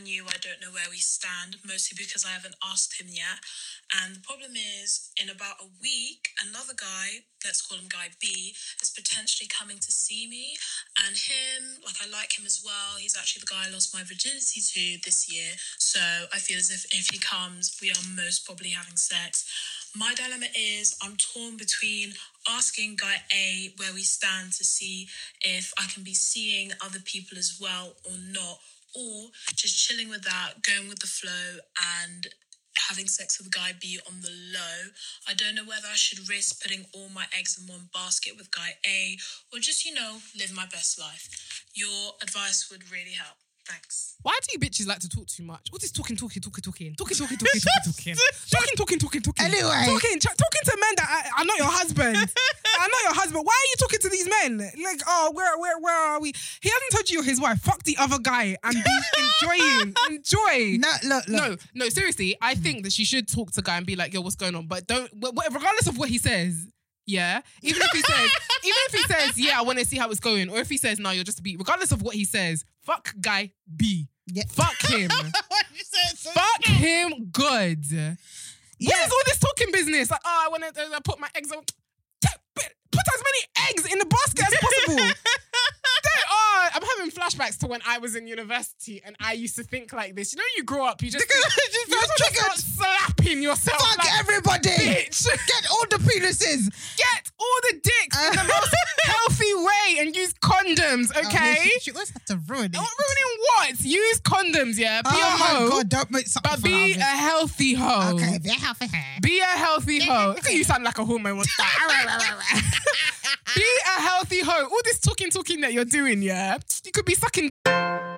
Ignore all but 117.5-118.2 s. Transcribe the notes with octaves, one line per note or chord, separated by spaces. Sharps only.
F3 C5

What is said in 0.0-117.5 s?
new, I don't know where we stand, mostly because I haven't asked him yet. And the problem is, in about a week, another guy, let's call him guy B, is potentially coming to see me. And him, like, I like him as well. He's actually the guy I lost my virginity to this year. So I feel as if if he comes, we are most probably having sex. My dilemma is I'm torn between asking guy A where we stand to see if I can be seeing other people as well or not, or just chilling with that, going with the flow, and having sex with guy B on the low. I don't know whether I should risk putting all my eggs in one basket with guy A or just, you know, live my best life. Your advice would really help. Thanks. Why do you bitches like to talk too much? What is talking, talking, talking, talking, talking, talking, talking, talking, talking, talking, talking, talking, talking. Anyway. talking, ch- talking to men that I, are not your husband. I know your husband. Why are you talking to these men? Like, oh, where, where, where are we? He hasn't told you you're his wife. Fuck the other guy and be enjoying, enjoy. No, look, look. No, no, seriously. I think that she should talk to guy and be like, yo, what's going on? But don't, wh- wh- regardless of what he says. Yeah, even if he says, even if he says, yeah, I want to see how it's going, or if he says, no, you're just a B. Regardless of what he says, fuck guy B. Yeah. Fuck him. You said so- fuck him good. What Yeah. is all this talking business? Like, oh, I want to uh, put my eggs on. Put as many eggs in the basket as possible. Don't- oh, I'm having flashbacks to when I was in university and I used to think like this. You know, you grow up, you just, Just you just triggered. start slapping yourself. Fuck like, everybody. bitch. Get all the penises. Get all the dicks in the most healthy way and use condoms, Oh, no, okay? she, she always had to ruin it. What ruining what? Use condoms, yeah. Be oh a my hoe, god, don't make something but be a fun of it. healthy hoe. Okay, be a healthy hair. Be a healthy hoe. Look at you sound like a hormone. Be a healthy hoe. All this talking, talking that you're doing, yeah. You could be sucking